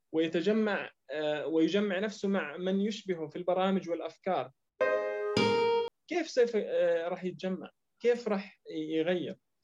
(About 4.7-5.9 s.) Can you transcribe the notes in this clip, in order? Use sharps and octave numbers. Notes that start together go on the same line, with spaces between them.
G#4 C5 D#5
A#4